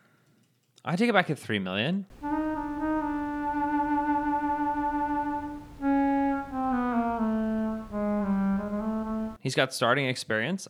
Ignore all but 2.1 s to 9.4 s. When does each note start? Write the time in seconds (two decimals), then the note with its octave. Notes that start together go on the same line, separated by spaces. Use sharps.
2.23 D4
2.32 D#4
2.56 D4
2.79 D#4
3.02 D4
5.80 C#4
6.50 C4
6.73 B3
6.95 A#3
7.18 A3
7.89 G#3
8.23 G3
8.57 G#3
8.69 G#3
8.80 A3
9.05 A3